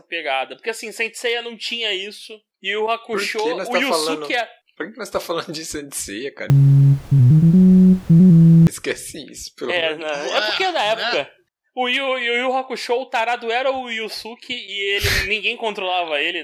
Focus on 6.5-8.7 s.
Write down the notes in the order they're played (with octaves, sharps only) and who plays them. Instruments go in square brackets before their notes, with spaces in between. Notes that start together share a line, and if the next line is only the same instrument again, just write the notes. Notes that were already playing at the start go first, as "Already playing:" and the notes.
Already playing: [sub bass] C#3
C#3
B2
D#3
E3
F#3
E3
F#3
E3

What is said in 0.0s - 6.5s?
pegada. Porque assim, Senseiya não tinha isso. E o Hakusho, o tá Yusuke falando... é. Por que nós tá falando de Senseiya, cara?